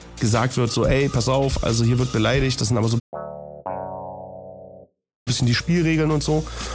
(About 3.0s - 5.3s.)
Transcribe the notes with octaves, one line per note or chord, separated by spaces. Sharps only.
D2 F#3
C2 F#2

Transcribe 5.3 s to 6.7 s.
bisschen die Spielregeln und so.